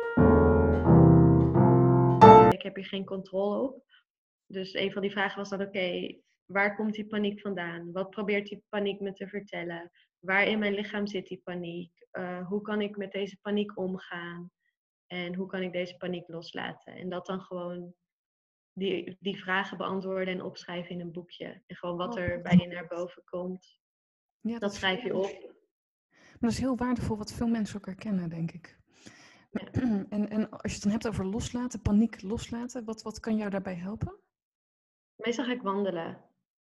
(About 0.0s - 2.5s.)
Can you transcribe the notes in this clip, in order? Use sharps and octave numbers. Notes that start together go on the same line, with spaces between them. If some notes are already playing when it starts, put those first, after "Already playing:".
Already playing: A#4
E1 D2 D3 A3
E2 C3 E3 G3 A#3
C2 C3 F3
C2 A#2 A3 D4 A4 A5